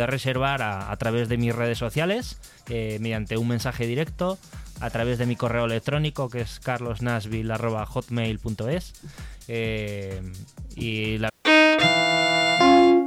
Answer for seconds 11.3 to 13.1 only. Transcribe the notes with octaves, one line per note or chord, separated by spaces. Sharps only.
D#4
E3 F5
C#4 F4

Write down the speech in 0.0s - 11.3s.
reservar a, través de mis redes sociales, eh, mediante un mensaje directo, a través de mi correo electrónico que es carlosnasville.hotmail.es eh, y la